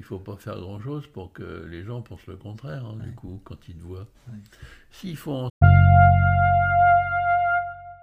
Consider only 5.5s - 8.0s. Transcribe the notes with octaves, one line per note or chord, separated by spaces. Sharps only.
F#1 F5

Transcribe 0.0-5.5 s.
faut pas faire grand-chose pour que les gens pensent le contraire, hein, Ouais. du coup, quand ils te voient. S'ils font en